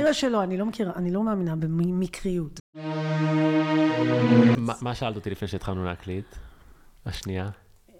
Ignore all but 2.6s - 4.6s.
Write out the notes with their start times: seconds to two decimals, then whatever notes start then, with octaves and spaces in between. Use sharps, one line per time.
2.73 D#3 D#4
3.86 B2 B3
4.14 A#2 A#3